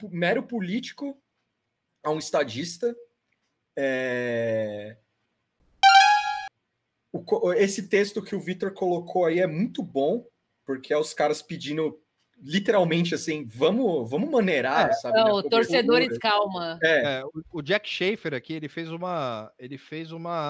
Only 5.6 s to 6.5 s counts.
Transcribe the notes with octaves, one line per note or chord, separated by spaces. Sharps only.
G5
F6
G5
G#5